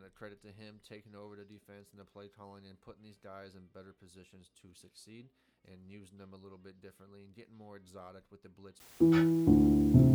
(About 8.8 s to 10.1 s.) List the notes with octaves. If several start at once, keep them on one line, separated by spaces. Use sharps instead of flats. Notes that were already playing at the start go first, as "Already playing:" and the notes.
E3
D2
C3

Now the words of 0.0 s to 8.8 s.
a credit to him taking over the defense and the play calling and putting these guys in better positions to succeed and using them a little bit differently and getting more exotic with the blitz